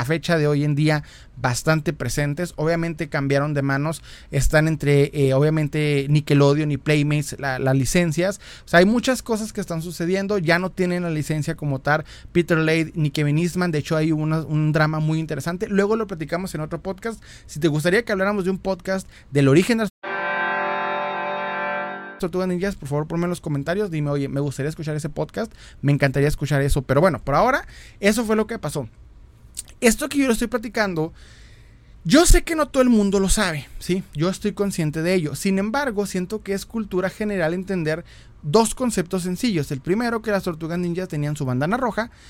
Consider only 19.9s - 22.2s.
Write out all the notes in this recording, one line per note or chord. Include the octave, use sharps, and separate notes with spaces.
A#2 D3 F3 G3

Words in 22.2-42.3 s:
tortugas ninjas, por favor ponme en los comentarios, dime, oye, me gustaría escuchar ese podcast, me encantaría escuchar eso, pero bueno, por ahora, eso fue lo que pasó. Esto que yo lo estoy platicando, yo sé que no todo el mundo lo sabe, ¿sí? Yo estoy consciente de ello. Sin embargo, siento que es cultura general entender dos conceptos sencillos. El primero, que las tortugas ninjas tenían su bandana roja.